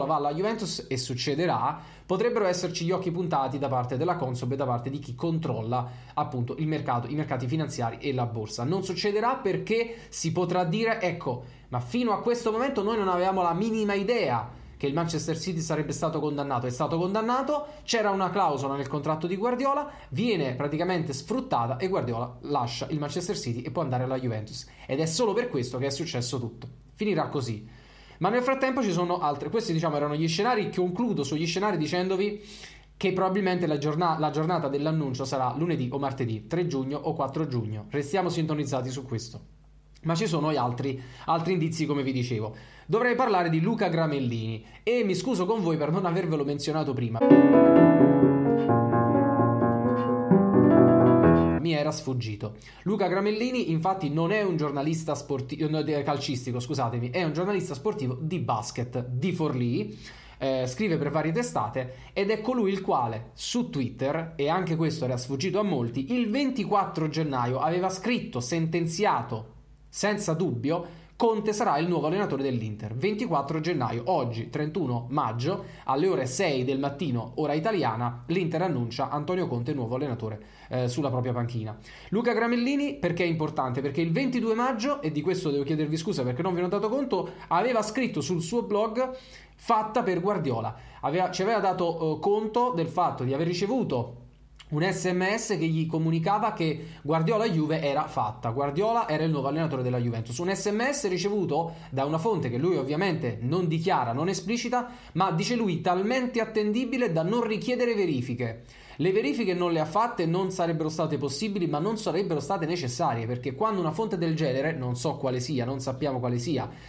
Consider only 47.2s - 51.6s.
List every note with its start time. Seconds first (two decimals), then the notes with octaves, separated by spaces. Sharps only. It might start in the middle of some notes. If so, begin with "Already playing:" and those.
Already playing: B3 C#4
47.30 C#3 D4
47.53 B3 E4
47.65 E4
47.76 E3 D4
48.00 C#3
48.23 C#3
48.45 A#3
48.69 A#2
48.92 A#2
49.08 D4
49.14 C#4
49.39 A#2
49.61 A#2
49.85 B3
50.08 B3
50.31 G3
50.53 B2 D4
50.64 D4
50.70 E4
50.77 B2
50.88 E4
51.00 B2
51.06 E4
51.23 E2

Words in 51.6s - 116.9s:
mi era sfuggito. Luca Gramellini, infatti, non è un giornalista sportivo, no, calcistico, scusatemi, è un giornalista sportivo di basket di Forlì. Eh, scrive per varie testate ed è colui il quale su Twitter, e anche questo era sfuggito a molti, il 24 gennaio aveva scritto sentenziato senza dubbio Conte sarà il nuovo allenatore dell'Inter. 24 gennaio, oggi 31 maggio, alle ore 6 del mattino, ora italiana, l'Inter annuncia Antonio Conte nuovo allenatore eh, sulla propria panchina. Luca Gramellini perché è importante? Perché il 22 maggio, e di questo devo chiedervi scusa perché non vi ho dato conto, aveva scritto sul suo blog fatta per Guardiola. Aveva, ci aveva dato eh, conto del fatto di aver ricevuto un sms che gli comunicava che Guardiola Juve era fatta, Guardiola era il nuovo allenatore della Juventus, un sms ricevuto da una fonte che lui ovviamente non dichiara, non esplicita, ma dice lui talmente attendibile da non richiedere verifiche. Le verifiche non le ha fatte, non sarebbero state possibili, ma non sarebbero state necessarie, perché quando una fonte del genere, non so quale sia, non sappiamo quale sia,